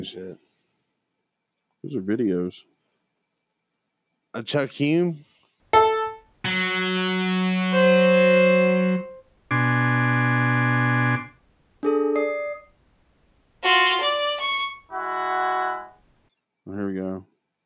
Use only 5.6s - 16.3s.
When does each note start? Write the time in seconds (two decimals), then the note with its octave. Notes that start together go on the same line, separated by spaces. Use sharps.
5.73 A4
6.45 F#3
7.72 C5
9.51 B2 D4 G#5 C6 D6
11.83 D4 G#4 A4
12.16 D5 D#6 C7
13.63 F4 F#4
14.00 D5
14.40 C#6
14.92 G#3 E4 F#4 F#5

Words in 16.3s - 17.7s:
Oh, here we go.